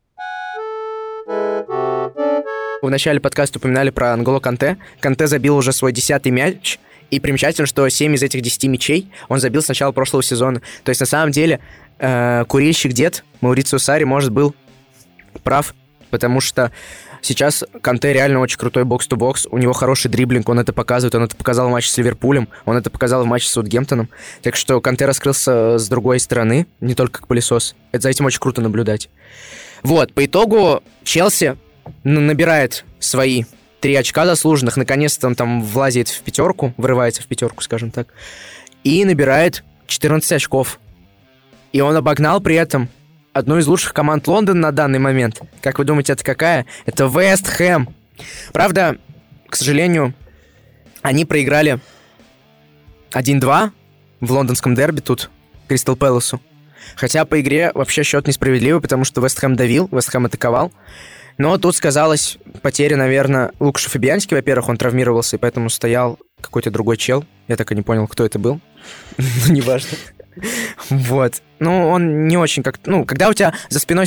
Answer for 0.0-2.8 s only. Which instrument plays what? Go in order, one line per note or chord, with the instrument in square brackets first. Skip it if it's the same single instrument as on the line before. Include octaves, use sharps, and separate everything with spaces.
[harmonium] F#5 G#5
A4
G#3 E4 A4 B4 G#5
C3 F#4 G4 A4
C#4 D4 A4 D5
A4 C#5